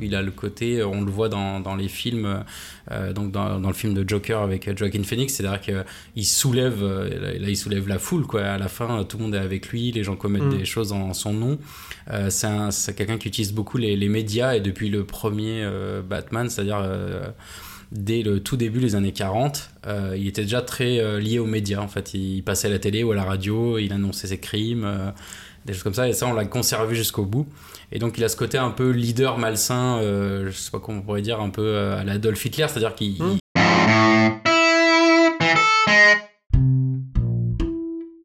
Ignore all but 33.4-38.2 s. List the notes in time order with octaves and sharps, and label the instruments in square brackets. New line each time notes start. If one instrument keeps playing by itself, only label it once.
[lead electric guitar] F2 G#2
A2
E4
E3
A4
G#3
[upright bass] C3
A#1
E4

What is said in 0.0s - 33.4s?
Il a le côté, euh, on le voit dans, dans les films, euh, donc dans, dans le film de Joker avec euh, Joaquin Phoenix, c'est-à-dire qu'il soulève, euh, là, là, il soulève la foule, quoi. À la fin, euh, tout le monde est avec lui, les gens commettent Mm. des choses en son nom. Euh, c'est un- c'est quelqu'un qui utilise beaucoup les, les médias et depuis le premier euh, Batman, c'est-à-dire euh, dès le tout début des années 40, euh, il était déjà très euh, lié aux médias. En fait, il passait à la télé ou à la radio, il annonçait ses crimes, euh, des choses comme ça. Et ça, on l'a conservé jusqu'au bout. Et donc, il a ce côté un peu leader malsain, euh, je sais pas comment on pourrait dire, un peu euh, à l'Adolf Hitler, c'est-à-dire qu'il Mm.